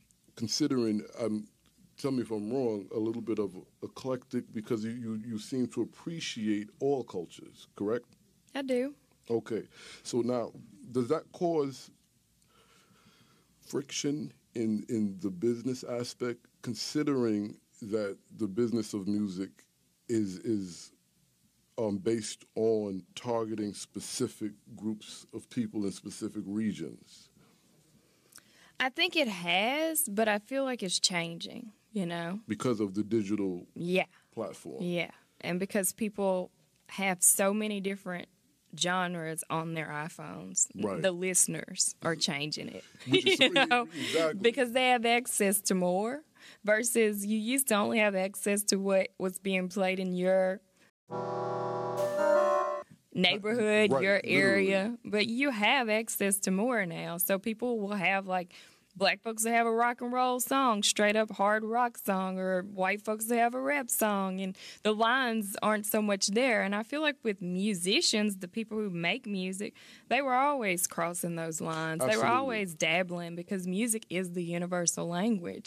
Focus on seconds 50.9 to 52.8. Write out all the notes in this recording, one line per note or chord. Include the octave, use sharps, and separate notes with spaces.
B2 E3 G3
D5
G#3 D#4 F6
F4 F#4 E5